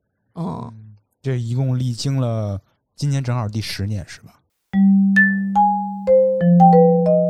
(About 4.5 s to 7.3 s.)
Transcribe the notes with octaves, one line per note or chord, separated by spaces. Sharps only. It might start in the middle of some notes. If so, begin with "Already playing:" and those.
G3
A6
G#5
C5
F3
G5
B4
D#5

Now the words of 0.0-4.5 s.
嗯，这一共历经了今年正好第十年是吧？